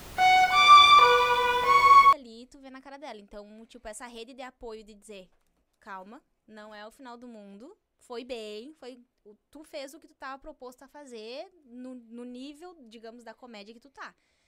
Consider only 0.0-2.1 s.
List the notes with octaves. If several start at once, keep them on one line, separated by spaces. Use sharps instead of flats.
F#5
D6
B4
C#6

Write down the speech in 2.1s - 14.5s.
ali, tu vê na cara dela. Então, tipo, essa rede de apoio de dizer, calma, não é o final do mundo, foi bem, foi. Tu fez o que tu tava proposto a fazer no, no nível, digamos, da comédia que tu tá.